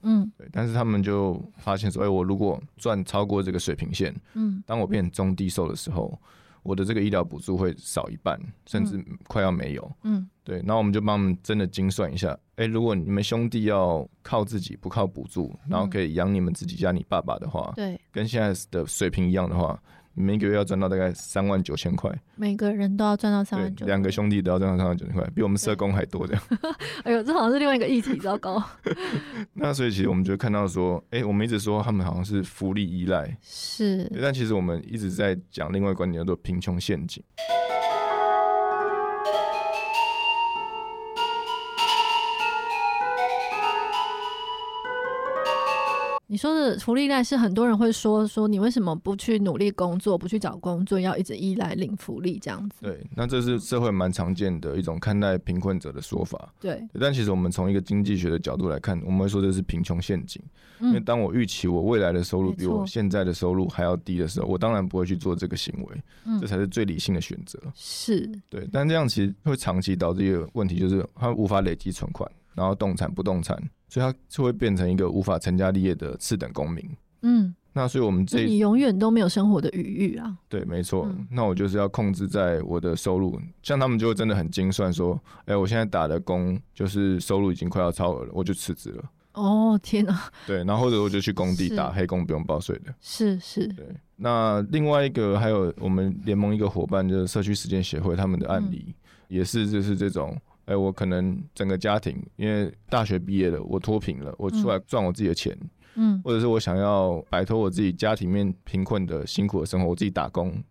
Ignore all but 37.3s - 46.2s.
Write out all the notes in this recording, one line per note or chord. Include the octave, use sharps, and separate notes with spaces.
E5
B4 F5
A4 F#5
F5
G#4 E5
F#4
G#4
G4
G#4
D#5
A4 E5
G#5
A5
A#5
A4
A#4 A#5
B5
A4 A#5
B5
A#5
A#5
A#4 A5
G#5
B4
F#5
G5
G#5
G#4 A5
A4 A#5
B5
B5
B4
C5
C#5
D#5
D5 A#5
C#5 A5
B4 A5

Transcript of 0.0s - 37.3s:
嗯，对。但是他们就发现说，哎，我如果赚超过这个水平线，嗯，当我变中低收的时候，我的这个医疗补助会少一半，甚至快要没有。嗯，对。然后我们就帮他们真的精算一下，哎，如果你们兄弟要靠自己，不靠补助，然后可以养你们自己家你爸爸的话，对，跟现在的水平一样的话。每个月要赚到大概三万九千块，每个人都要赚到三万九，两个兄弟都要赚到三万九千块，比我们社工还多这样。哎呦，这好像是另外一个议题，糟糕。那所以其实我们就看到说，哎、欸，我们一直说他们好像是福利依赖，是，但其实我们一直在讲另外一个观点叫做贫穷陷阱。